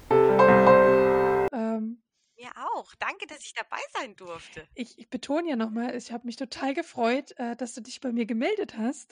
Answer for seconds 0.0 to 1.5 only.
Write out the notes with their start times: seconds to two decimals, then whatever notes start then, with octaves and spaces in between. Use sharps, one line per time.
0.10 C3 A4
0.29 G3
0.39 C5
0.48 C2
0.67 C2 C5
0.85 C3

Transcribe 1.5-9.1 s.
Ähm, mir auch. Danke, dass ich dabei sein durfte. Ich, ich betone ja nochmal, ich habe mich total gefreut, äh, dass du dich bei mir gemeldet hast.